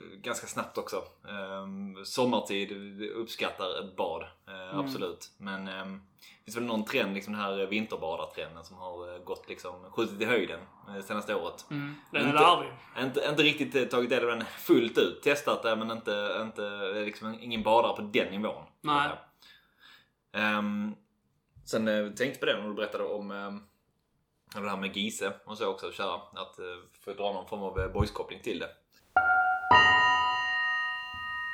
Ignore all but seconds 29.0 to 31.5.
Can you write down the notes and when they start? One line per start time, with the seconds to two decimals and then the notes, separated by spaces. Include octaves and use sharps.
29.17 F#5 F6
29.71 B5 D#6 A#6 F7